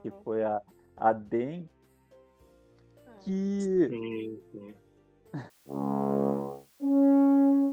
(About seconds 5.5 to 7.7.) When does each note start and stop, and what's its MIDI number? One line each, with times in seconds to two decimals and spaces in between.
5.68 6.59 37
6.83 7.71 61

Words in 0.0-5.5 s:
Que foi a, a Den. Que. Sim, sim.